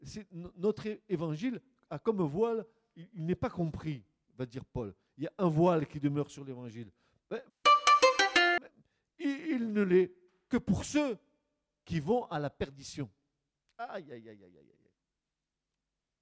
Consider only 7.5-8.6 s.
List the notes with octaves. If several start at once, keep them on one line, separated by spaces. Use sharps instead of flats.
D5
D5
C5
G4
F4